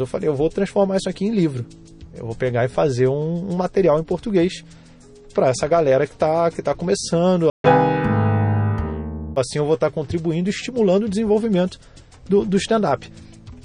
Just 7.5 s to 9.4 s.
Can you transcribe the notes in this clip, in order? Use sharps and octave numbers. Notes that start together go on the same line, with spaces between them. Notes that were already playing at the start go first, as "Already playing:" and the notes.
C2 D#3 B4 G#5
G#2 A3
D#2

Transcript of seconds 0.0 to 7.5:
Eu falei, eu vou transformar isso aqui em livro. Eu vou pegar e fazer um, um material em português para essa galera que está que tá começando.